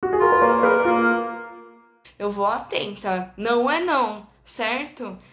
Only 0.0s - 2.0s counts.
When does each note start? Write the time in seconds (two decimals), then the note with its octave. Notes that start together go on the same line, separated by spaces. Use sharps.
0.03 F#4
0.13 G#4
0.19 F4 A#4
0.32 B4
0.42 A#3 A#4 C#5
0.63 G#4 A#4 B4
0.85 A#3 F4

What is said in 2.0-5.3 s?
Eu vou atenta. Não é não, certo?